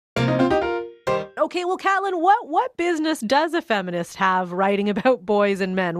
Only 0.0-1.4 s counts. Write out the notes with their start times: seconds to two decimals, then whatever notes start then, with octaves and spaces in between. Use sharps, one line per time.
0.16 C3 F3 A#3
0.28 A#3 D#4
0.39 C4 F4
0.50 D#4 G4
0.61 F4 A#4
1.07 D#3 G3 G4 C5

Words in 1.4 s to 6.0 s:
Okay, well, Caitlin, what what business does a feminist have writing about boys and men?